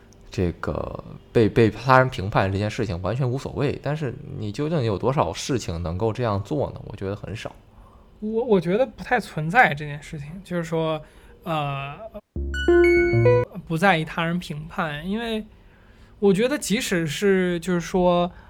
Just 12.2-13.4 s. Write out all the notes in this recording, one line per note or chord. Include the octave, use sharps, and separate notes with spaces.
C#2
F#6
F4
C#7
A1
A#2
B4